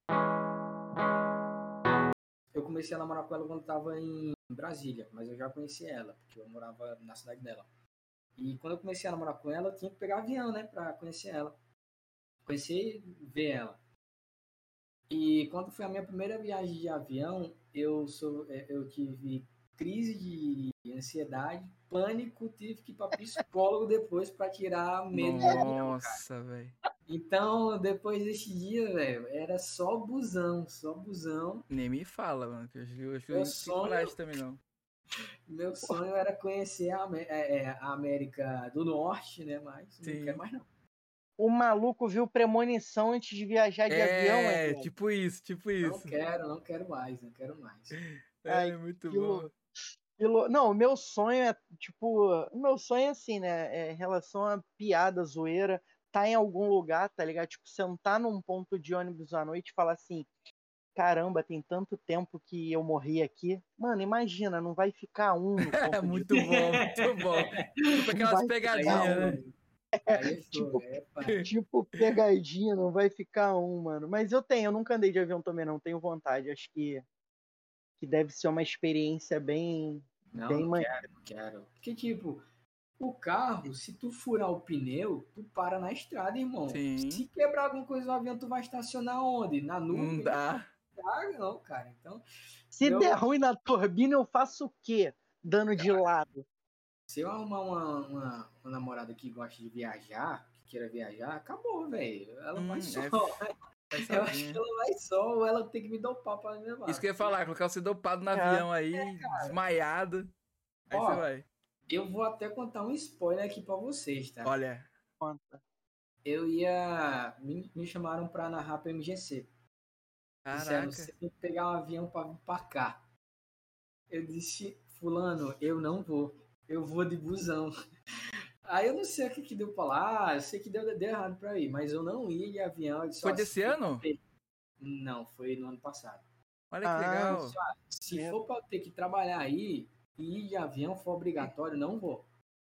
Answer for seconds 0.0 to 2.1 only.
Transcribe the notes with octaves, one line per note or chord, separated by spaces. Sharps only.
E3 G#3 C#4
E3 G#3 C#4
E2 B2 F#3 B3 F#4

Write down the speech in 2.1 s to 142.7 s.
eu comecei a namorar com ela quando estava em Brasília, mas eu já conhecia ela, porque eu morava na cidade dela. E quando eu comecei a namorar com ela, eu tinha que pegar avião, né, pra conhecer ela. Conhecer e ver ela. E quando foi a minha primeira viagem de avião, eu, sou, é, eu tive crise de ansiedade, pânico, tive que ir para psicólogo depois para tirar medo. Nossa, velho. Então, depois desse dia, velho, era só busão, só busão. Nem me fala, mano. Que eu acho que eu eu não sonho- também, não. Meu sonho era conhecer a, é, é, a América do Norte, né? Mas Sim. não quero mais não. O maluco viu premonição antes de viajar de avião, É, tipo isso, tipo Não isso. quero, não quero mais, não quero mais. É, Ai, muito que bom. Não, o meu sonho é, tipo, o meu sonho é assim, né? É em relação a piada, zoeira, tá em algum lugar, tá ligado? Tipo, sentar num ponto de ônibus à noite e falar assim: caramba, tem tanto tempo que eu morri aqui. Mano, imagina, não vai ficar um no ponto É de muito bom, muito bom. Tipo aquelas pegadinhas, ficar né? Eu Tipo- é. Tipo, pegadinha, não vai ficar um, mano. Mas eu tenho, eu nunca andei de avião também, não. Tenho vontade. Acho que, que deve ser uma experiência bem. Não, Bem não quero, não quero. Porque, tipo, o carro, se tu furar o pneu, tu para na estrada, irmão. Sim. Se quebrar alguma coisa no avião, tu vai estacionar onde? Na nuvem? Não dá. Ah, não, cara. Então, Se Eu- der ruim na turbina, eu faço o quê? Dando de lado. Se eu arrumar uma, uma, uma namorada que gosta de viajar, que queira viajar, acabou, velho. Ela vai Hum, só. é- Vai Eu acho que sozinha. ela vai só, ou ela tem que me dopar pra me levar. Isso que eu ia falar, colocar você dopado no É. avião aí, desmaiado. Aí Ó, você vai. Eu vou até contar um spoiler aqui pra vocês, tá? Olha, Conta. Eu ia. Me, me chamaram pra narrar pro MGC. Disseram, caraca. você tem que pegar um avião pra vir pra cá. Eu disse, fulano, eu não vou. Eu vou de busão. Aí eu não sei o que, que deu pra lá, eu sei que deu, deu errado pra ir, mas eu não ia de avião. Foi desse se- ano? Não, foi no ano passado. Olha que Ah, legal. Disse, ó, Se É. for pra ter que trabalhar aí e ir de avião for obrigatório, não vou.